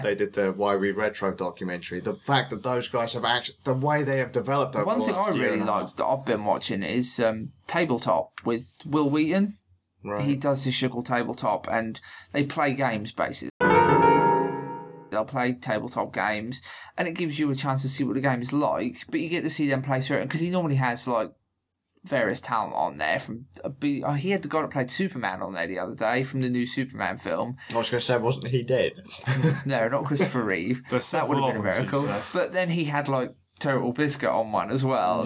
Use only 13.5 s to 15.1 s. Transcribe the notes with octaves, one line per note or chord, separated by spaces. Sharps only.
G2 D3 F3 B4
A4
A#4
C#3 E3 G3 A4
A#4
C#3 E3 G3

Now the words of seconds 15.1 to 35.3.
They'll play tabletop games, and it gives you a chance to see what the game is like. But you get to see them play through it because he normally has like various talent on there. From uh, oh, he had the guy that played Superman on there the other day from the new Superman film. I was going to say, wasn't he dead? No, not Christopher Reeve. There's that would have been a of them, to be miracle. But then he had like Total Biscuit on one as well.